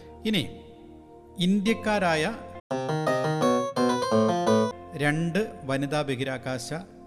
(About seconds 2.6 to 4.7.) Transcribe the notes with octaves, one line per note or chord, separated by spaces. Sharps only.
C3
D#3
C3 D#5
D#3
B2 C#5
B2 C5
B4
C5
A2
F3
A2 B4